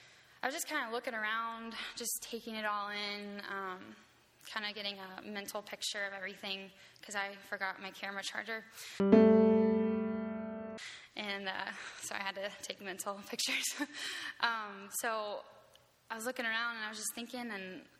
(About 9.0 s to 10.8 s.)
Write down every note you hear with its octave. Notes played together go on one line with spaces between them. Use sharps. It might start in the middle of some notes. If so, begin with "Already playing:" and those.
Already playing: G3
A3